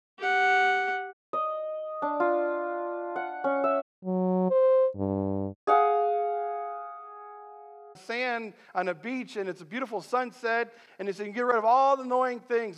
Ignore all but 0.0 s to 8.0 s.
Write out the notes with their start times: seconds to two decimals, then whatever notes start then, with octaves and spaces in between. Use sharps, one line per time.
0.18 G4 F#5
1.33 D#5
2.02 D4
2.20 F4
3.16 F#5
3.44 C#4
3.64 E5
4.05 F#3
4.51 C5
4.97 G2
5.67 G#4 F5 F#5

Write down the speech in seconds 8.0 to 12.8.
sand on a beach, and it's a beautiful sunset. And it says, You can get rid of all the annoying things.